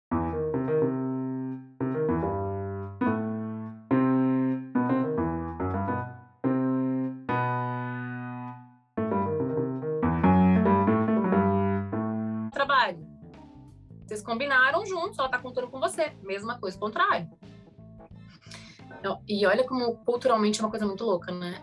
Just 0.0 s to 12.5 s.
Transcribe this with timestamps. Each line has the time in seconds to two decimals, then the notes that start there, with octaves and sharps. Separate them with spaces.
0.11 E2 E3
0.32 D#3
0.54 C3
0.68 D#3
0.82 C3
1.80 C3
1.94 D#3
2.09 E2 E3
2.23 G2 G3
3.01 B3
3.06 A2 A3
3.91 C3 C4
4.75 B2 B3
4.89 C3 C4
5.03 D#3
5.17 E2 E3
5.60 F#2 F#3
5.74 G2 G3
5.88 B2 B3
6.44 C3 C4
7.29 B2 B3
8.97 A2 A3
9.11 G2 G3
9.25 D#3
9.40 C3
9.48 D#3
9.57 C3
9.82 D#3
10.02 E2 E3
10.24 F#2 F#3
10.56 A3
10.65 G2 G3
10.87 A2 A3
11.08 A3
11.17 G3
11.24 F#3
11.32 G2 G3
11.92 A2 A3